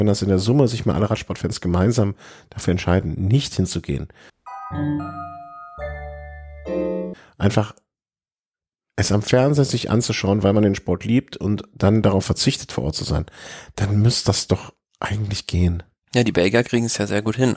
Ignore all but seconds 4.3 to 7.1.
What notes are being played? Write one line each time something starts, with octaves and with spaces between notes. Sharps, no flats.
F#5 G5 B5 D#6
F#2 D3 E3 D4
F5 D#6 F6
D2 D5 F#5 A6 C7
F#3 D#4 F4 A4 C5 D#5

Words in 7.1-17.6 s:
einfach es am Fernseher sich anzuschauen, weil man den Sport liebt und dann darauf verzichtet, vor Ort zu sein, dann müsste das doch eigentlich gehen. Ja, die Belgier kriegen es ja sehr gut hin.